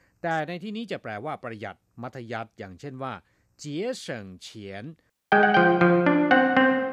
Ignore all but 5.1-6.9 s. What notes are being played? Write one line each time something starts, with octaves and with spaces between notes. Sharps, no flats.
G#3 G5
F#5
F3 G5
F3
D4
C4 F#5
C4